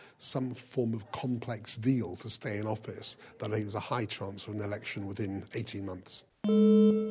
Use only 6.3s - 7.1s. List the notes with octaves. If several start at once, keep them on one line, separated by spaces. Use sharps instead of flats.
G#3 A4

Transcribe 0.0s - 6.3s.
some form of complex deal to stay in office, then I think a high chance of an election within 18 months.